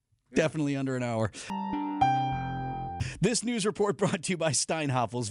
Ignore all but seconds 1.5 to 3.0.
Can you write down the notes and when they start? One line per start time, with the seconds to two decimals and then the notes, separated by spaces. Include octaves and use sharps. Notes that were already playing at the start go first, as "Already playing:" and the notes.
Already playing: G3 A5 A#5
1.73 D4
2.01 C3 G5
2.31 F1
2.61 F2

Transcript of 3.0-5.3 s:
This news report brought to you by Steinhafels.